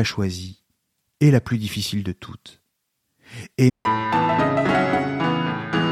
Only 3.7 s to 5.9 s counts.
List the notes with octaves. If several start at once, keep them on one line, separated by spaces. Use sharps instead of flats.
A2 B5
E3 B3 A5
E5
C#3 D#5
E5
F#3 C#4
F#5
C#3 F#5
E3 B3
A2
E3 G#3 B3